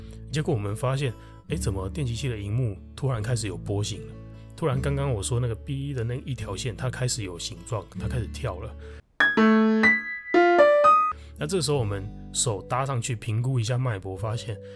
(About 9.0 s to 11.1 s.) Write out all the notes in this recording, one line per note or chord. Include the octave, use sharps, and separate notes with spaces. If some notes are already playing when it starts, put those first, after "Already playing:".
G#6
A3
B6
F4
D5
D#6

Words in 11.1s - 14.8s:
那这时候我们手搭上去评估一下脉搏，发现，